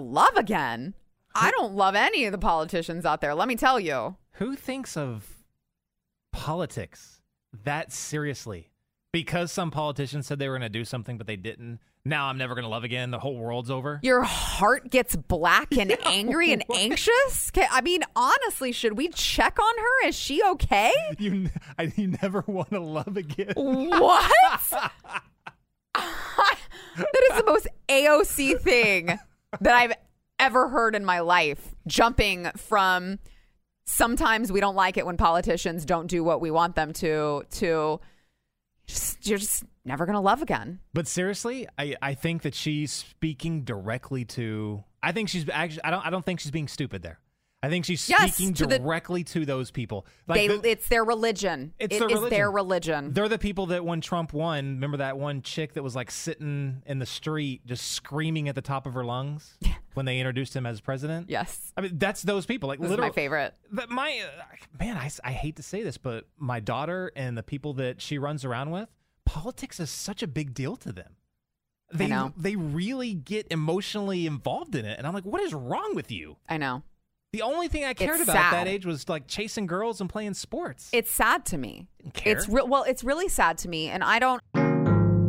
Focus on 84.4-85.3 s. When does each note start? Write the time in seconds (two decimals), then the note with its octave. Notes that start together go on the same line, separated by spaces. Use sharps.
84.55 C3 D#3 F#3 A#3 C#4
84.86 G#1 G#2 F3